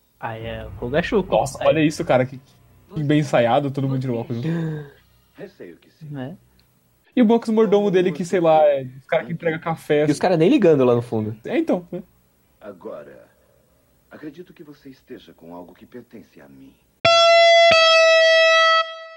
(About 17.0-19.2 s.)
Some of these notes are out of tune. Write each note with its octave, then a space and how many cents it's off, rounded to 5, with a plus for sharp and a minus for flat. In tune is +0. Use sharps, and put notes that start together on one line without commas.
E5 +40
E5 -20